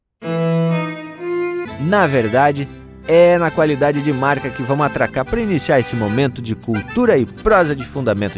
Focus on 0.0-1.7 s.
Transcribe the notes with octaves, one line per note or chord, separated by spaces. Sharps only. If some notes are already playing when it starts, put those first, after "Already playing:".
E3
D#4
F4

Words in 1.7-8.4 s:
na verdade, é na qualidade de marca que vamos atracar para iniciar esse momento de cultura e prosa de fundamento